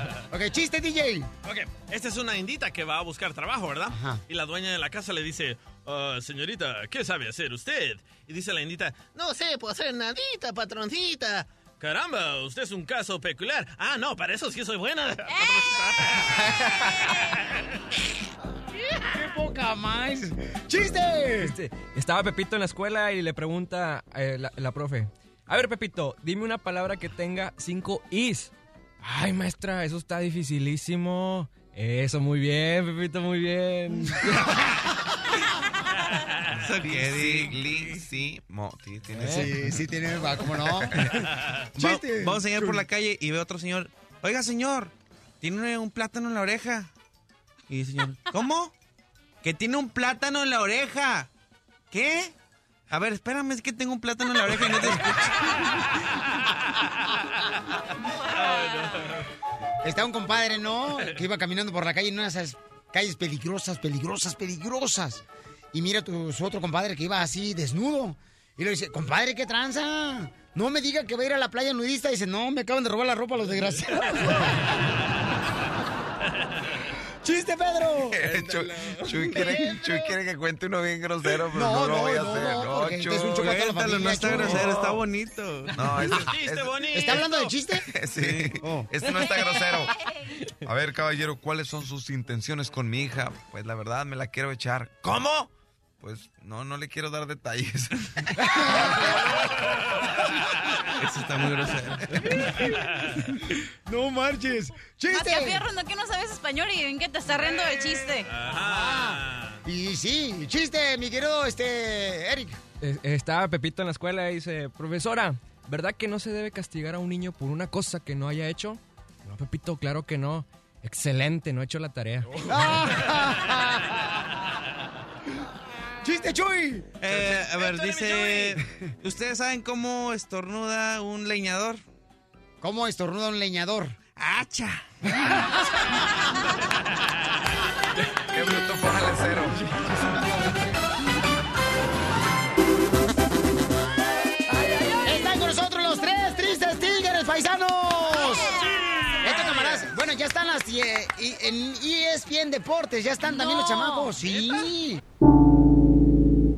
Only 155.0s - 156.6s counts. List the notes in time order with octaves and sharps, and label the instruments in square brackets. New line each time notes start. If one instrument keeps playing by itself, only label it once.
[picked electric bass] A1 A2 C#3 D4